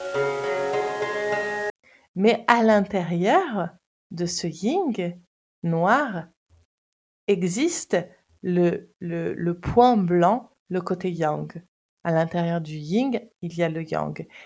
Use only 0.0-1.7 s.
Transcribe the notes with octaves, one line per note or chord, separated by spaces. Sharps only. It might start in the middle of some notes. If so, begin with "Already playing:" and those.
Already playing: C#4 F#4
C#3
F#3
G#3
G#3
G#3